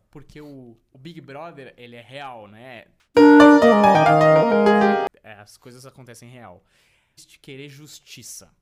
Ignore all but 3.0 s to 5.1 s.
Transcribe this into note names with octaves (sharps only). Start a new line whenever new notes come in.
D4 A#4
D5
A#3 D#5
G#3
G3 G#5
D#3 G5
D#3 F5
D#5
A#4
A#3
G#3 A#4
G#4
G4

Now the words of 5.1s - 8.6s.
É, As coisas acontecem real. De querer justiça.